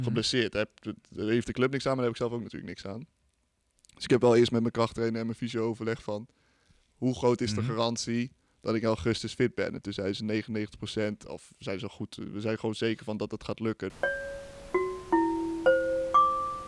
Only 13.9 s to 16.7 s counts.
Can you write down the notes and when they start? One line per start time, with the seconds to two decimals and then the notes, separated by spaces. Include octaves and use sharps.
14.03 C#5
14.74 F#4
15.12 E4
15.66 C5
16.14 D6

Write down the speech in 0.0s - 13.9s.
geblesseerd heb. Daar heeft de club niks aan, maar daar heb ik zelf ook natuurlijk niks aan. Dus ik heb wel eerst met mijn krachttrainer en mijn fysio overleg van... hoe groot is de Mhm. garantie dat ik in augustus fit ben? En toen zei ze 99% of zei ze goed, we zijn gewoon zeker van dat het gaat lukken.